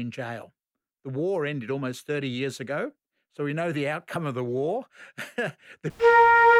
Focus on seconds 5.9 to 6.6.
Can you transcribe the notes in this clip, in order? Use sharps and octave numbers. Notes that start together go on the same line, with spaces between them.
A#4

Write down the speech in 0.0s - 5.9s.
in jail. The war ended almost 30 years ago. So we know the outcome of the war. the